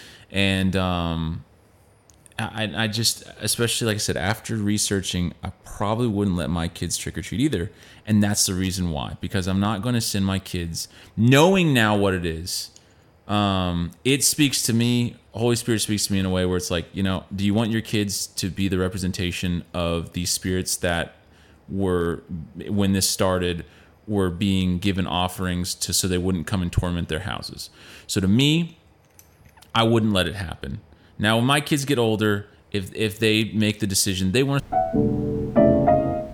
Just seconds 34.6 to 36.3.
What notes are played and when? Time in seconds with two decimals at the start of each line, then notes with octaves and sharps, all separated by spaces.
34.72 E5 F#5
34.93 E1 D2 D3
35.56 F1 E2 C#3 D5 E5
35.87 D#5 F5